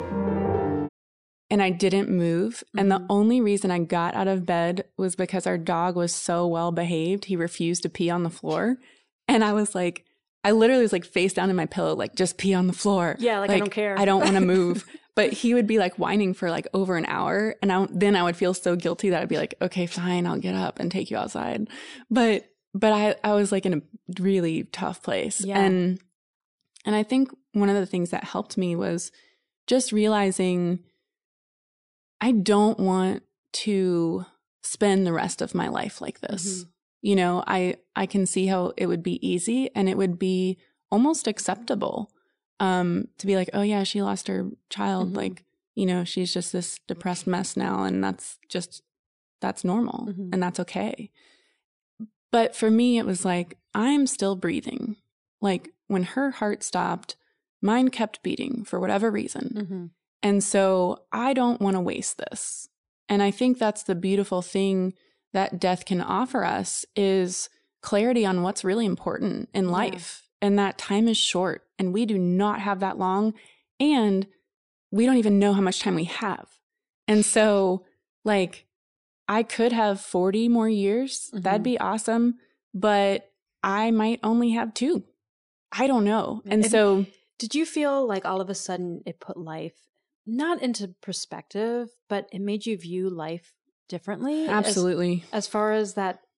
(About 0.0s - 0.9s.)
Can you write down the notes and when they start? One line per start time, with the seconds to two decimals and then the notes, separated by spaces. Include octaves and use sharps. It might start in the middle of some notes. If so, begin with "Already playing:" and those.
Already playing: F2 A#4
0.10 G3
0.27 E3 A4
0.36 G4
0.45 G1 A#4
0.54 A4
0.63 D3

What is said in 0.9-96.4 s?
and I didn't move. And the Mhm. only reason I got out of bed was because our dog was so well behaved. He refused to pee on the floor. And I was like, I literally was like face down in my pillow, like just pee on the floor. Yeah, like, I don't care. I don't want to move. But he would be like whining for like over an hour. And I, then I would feel so guilty that I'd be like, okay, fine, I'll get up and take you outside. But, but I, I was like in a really tough place. Yeah. And, and I think one of the things that helped me was just realizing I don't want to spend the rest of my life like this. Mhm. You know, I, I can see how it would be easy and it would be almost acceptable um to be like oh yeah she lost her child Mhm. like you know she's just this depressed mess now and that's just that's normal Mhm. and that's okay but for me it was like i'm still breathing like when her heart stopped mine kept beating for whatever reason Mhm. And so I don't want to waste this. And I think that's the beautiful thing that death can offer us is clarity on what's really important in Yeah. life. And that time is short and we do not have that long and we don't even know how much time we have. And so like I could have 40 more years. That'd Mhm. be awesome, but I might only have 2. I don't know. And And- so Did you feel like all of a sudden it put life not into perspective, but it made you view life differently? Absolutely. As, far as that,